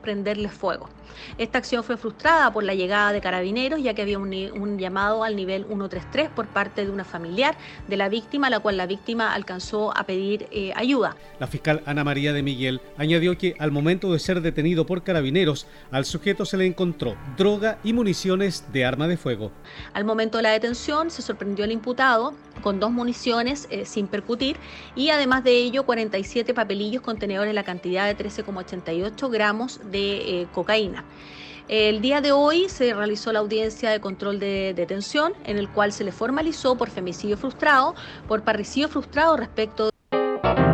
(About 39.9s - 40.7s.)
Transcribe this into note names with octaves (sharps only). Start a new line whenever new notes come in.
C4 G#4 D5
B1 F#4 A#4 D5 E5 A5
E2 C3 D#3 G3 C4